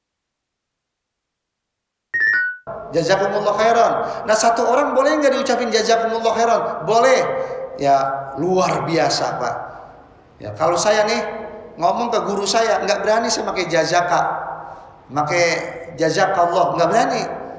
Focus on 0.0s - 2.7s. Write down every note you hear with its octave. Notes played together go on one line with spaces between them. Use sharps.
A#6
A6
A#6
F#6